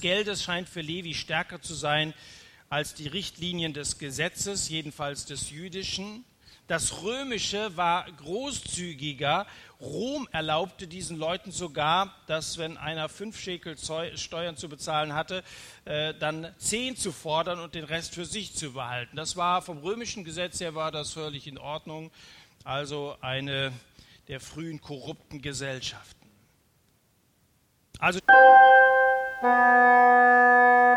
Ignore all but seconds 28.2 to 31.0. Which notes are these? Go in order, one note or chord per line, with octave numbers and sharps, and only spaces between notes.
C5 G5
B3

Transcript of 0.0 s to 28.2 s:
Geldes scheint für Levi stärker zu sein als die Richtlinien des Gesetzes, jedenfalls des jüdischen. Das römische war großzügiger. Rom erlaubte diesen Leuten sogar, dass wenn einer fünf Schekel Steuern zu bezahlen hatte, äh, dann zehn zu fordern und den Rest für sich zu behalten. Das war vom römischen Gesetz her war das völlig in Ordnung. Also eine der frühen korrupten Gesellschaften. Also